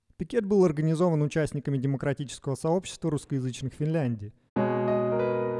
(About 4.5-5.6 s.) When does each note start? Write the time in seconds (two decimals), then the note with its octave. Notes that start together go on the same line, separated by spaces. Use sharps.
4.56 B2 G#3 C#5
4.88 D#5
5.12 A#4
5.19 B4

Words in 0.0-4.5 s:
Пикет был организован участниками демократического сообщества русскоязычных Финляндии